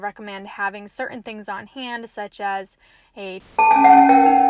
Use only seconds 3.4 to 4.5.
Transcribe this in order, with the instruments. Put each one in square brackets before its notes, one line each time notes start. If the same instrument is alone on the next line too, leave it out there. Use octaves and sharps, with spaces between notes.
[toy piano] G#4 A5
G#5
C#4
F#5
C#4
A#4 G5
D#4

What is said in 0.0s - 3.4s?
recommend having certain things on hand, such as a